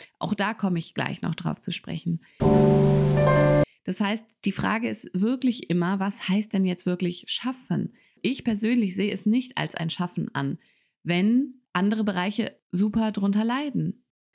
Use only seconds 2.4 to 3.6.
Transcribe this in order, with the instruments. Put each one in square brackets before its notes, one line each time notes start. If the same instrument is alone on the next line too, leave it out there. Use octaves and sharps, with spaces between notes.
[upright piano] D2 D3 G3
[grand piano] D5
C5
D4 D5